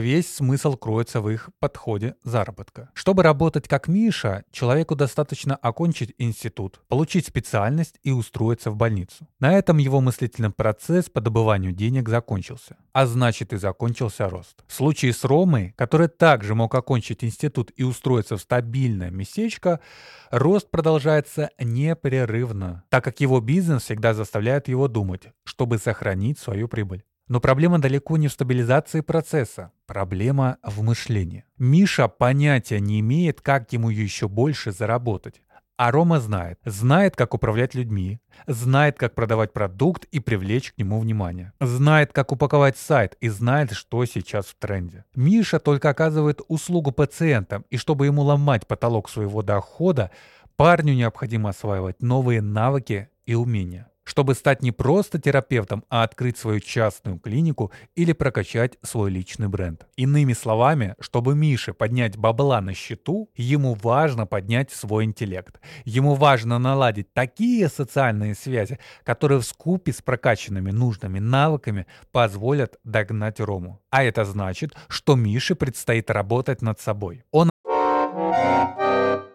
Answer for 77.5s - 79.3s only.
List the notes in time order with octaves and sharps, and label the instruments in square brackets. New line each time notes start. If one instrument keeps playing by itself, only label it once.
[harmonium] D4 F#4 A4 A#4 C5
E3 F#3
F#2 B2 C4 F5 F#5 A#5
G2 C3 D4 G4 D#5 G5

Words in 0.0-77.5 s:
весь смысл кроется в их подходе заработка. Чтобы работать как Миша, человеку достаточно окончить институт, получить специальность и устроиться в больницу. На этом его мыслительный процесс по добыванию денег закончился а значит и закончился рост. В случае с Ромой, который также мог окончить институт и устроиться в стабильное местечко, рост продолжается непрерывно, так как его бизнес всегда заставляет его думать, чтобы сохранить свою прибыль. Но проблема далеко не в стабилизации процесса. Проблема в мышлении. Миша понятия не имеет, как ему еще больше заработать. А Рома знает. Знает, как управлять людьми. Знает, как продавать продукт и привлечь к нему внимание. Знает, как упаковать сайт и знает, что сейчас в тренде. Миша только оказывает услугу пациентам, и чтобы ему ломать потолок своего дохода, парню необходимо осваивать новые навыки и умения чтобы стать не просто терапевтом, а открыть свою частную клинику или прокачать свой личный бренд. Иными словами, чтобы Мише поднять бабла на счету, ему важно поднять свой интеллект. Ему важно наладить такие социальные связи, которые в скупе с прокачанными нужными навыками позволят догнать Рому. А это значит, что Мише предстоит работать над собой. Он